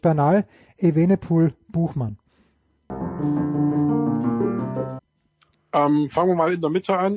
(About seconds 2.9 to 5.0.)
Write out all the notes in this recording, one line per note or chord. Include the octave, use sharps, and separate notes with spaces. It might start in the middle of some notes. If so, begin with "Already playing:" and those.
Already playing: C2
F2
D3
F2
D3
D3
A#3
A#2
A#2
G3
C3
C4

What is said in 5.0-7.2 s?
Ähm, fangen wir mal in der Mitte an.